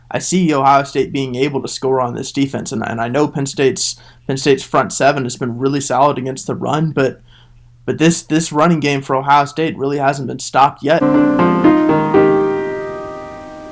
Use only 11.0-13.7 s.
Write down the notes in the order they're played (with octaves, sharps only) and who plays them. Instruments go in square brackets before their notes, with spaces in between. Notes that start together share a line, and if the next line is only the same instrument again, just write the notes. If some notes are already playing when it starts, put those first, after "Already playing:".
Already playing: [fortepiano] D3 [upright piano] C4
[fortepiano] D4
F3
[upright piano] D#4 [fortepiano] F4
[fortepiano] D#3
[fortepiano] D#3 [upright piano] G4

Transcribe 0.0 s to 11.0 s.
I see Ohio State being able to score on this defense, and, and I know Penn State's Penn State's front seven has been really solid against the run, but but this this running game for Ohio State really hasn't been stopped yet.